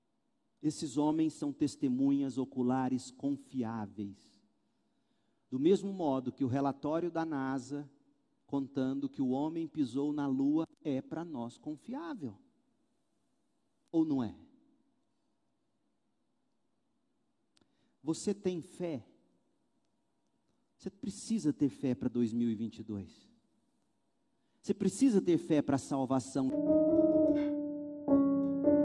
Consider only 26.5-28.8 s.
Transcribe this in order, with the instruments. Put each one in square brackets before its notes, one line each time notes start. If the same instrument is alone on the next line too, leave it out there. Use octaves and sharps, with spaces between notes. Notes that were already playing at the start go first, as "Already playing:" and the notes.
Already playing: [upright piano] D4 D#4
D#4
E4
D#4
D#4
D4
C#4
D4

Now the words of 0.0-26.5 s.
Esses homens são testemunhas oculares confiáveis. Do mesmo modo que o relatório da NASA, contando que o homem pisou na lua, é para nós confiável. Ou não é? Você tem fé? Você precisa ter fé para 2022. Você precisa ter fé para a salvação.